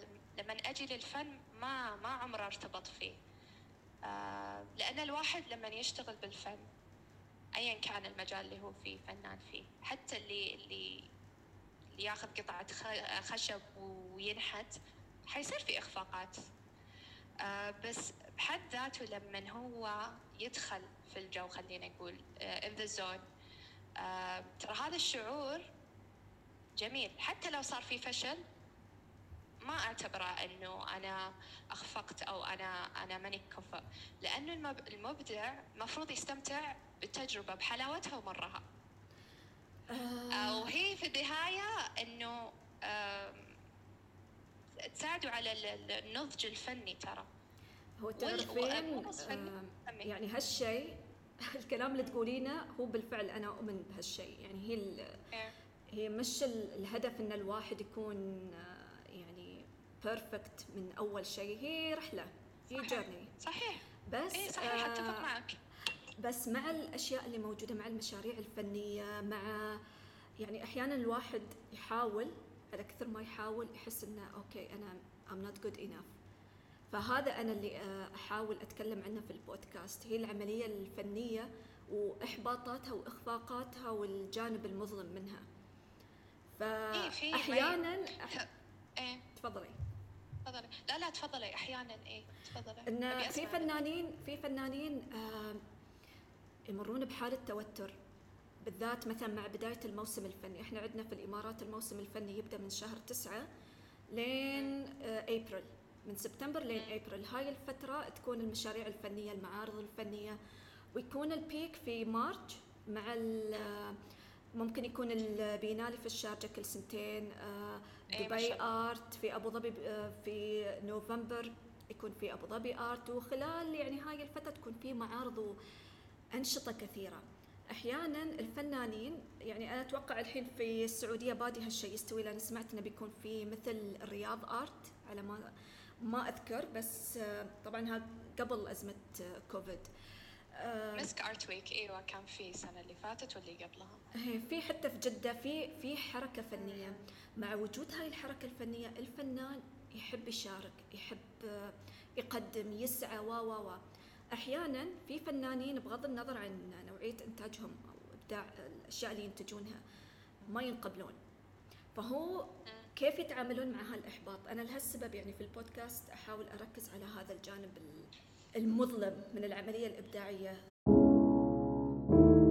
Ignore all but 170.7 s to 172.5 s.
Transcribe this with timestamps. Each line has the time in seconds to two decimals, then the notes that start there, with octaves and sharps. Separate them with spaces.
170.86 C#2 B2 G#3 C#4 E4
172.09 D#2 D#3 A3 E4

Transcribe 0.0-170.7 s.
لما أجي للفن ما ما عمره أرتبط فيه. آه، لأن الواحد لما يشتغل بالفن ايا كان المجال اللي هو فيه فنان فيه حتى اللي اللي اللي ياخذ قطعة خشب وينحت حيصير في إخفاقات. آه بس بحد ذاته لما هو يدخل في الجو خلينا نقول آه in the zone آه ترى هذا الشعور جميل. حتى لو صار في فشل ما أعتبره إنه أنا أخفقت أو أنا أنا ماني كفء. لأنه المبدع المفروض يستمتع بالتجربة بحلاوتها ومرها. آه. وهي في النهاية إنه تساعدوا على النضج الفني ترى. هو تعرفين يعني هالشيء الكلام اللي تقولينه هو بالفعل أنا أؤمن بهالشيء. يعني هي إيه. هي مش الهدف إن الواحد يكون آه، يعني perfect من أول شيء. هي رحلة هي journey صحيح. بس إيه صحيح أتفق آه معك. بس مع الأشياء اللي موجودة مع المشاريع الفنية مع يعني أحيانا الواحد يحاول على كثر ما يحاول يحس إنه okay أنا I'm not good enough. فهذا أنا اللي آه، أحاول أتكلم عنه في البودكاست. هي العملية الفنية وإحباطاتها وإخفاقاتها والجانب المظلم منها. فاحيانا إيه. تفضلي. تفضلي. لا لا تفضلي. أحيانا إيه تفضلي. إن في فنانين في فنانين آه يمرون بحالة توتر. بالذات مثلا مع بداية الموسم الفني. إحنا عندنا في الإمارات الموسم الفني يبدأ من شهر تسعة لين أبريل آه، من سبتمبر لين أبريل هاي الفترة تكون المشاريع الفنية المعارض الفنية. ويكون ال peak في March مع آه، ممكن يكون البينالي في الشارجة كل سنتين آه، إيه، دبي Art في أبو ظبي في نوفمبر يكون في أبو ظبي Art وخلال يعني هاي الفترة تكون في معارض وأنشطة كثيرة. أحيانا الفنانين يعني أنا أتوقع الحين في السعودية بادي هالشيء يستوي لأن سمعت إنه بيكون في مثل الرياض Art على ما ما أذكر بس طبعا قبل أزمة كوفيد. مسك ارت ويك إيوه كان في السنة اللي فاتت واللي قبلها. إيه، في حتى في جدة في في حركة فنية. مع وجود هاي الحركة الفنية الفنان يحب يشارك يحب يقدم يسعى و و و أحيانا في فنانين بغض النظر عن نوعية إنتاجهم أو إبداع الأشياء اللي ينتجونها ما ينقبلون. فهو كيف يتعاملون مع هالإحباط؟ أنا لهالسبب يعني في البودكاست أحاول أركز على هذا الجانب المظلم من العملية الإبداعية.